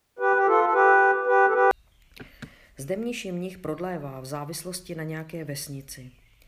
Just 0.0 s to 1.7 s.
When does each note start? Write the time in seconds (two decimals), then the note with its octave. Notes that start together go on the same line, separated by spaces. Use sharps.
0.19 G4 B4
0.36 G4
0.46 F4 A4
0.64 A4
0.73 G4 B4
1.27 G4 B4
1.48 A4
1.54 G4 B4